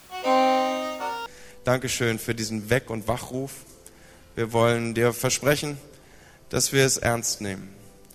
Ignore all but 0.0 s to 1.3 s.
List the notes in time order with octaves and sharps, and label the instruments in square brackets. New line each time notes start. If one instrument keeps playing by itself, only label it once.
[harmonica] F#4
[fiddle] C4 [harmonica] D#4
[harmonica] D4 F#4 A#4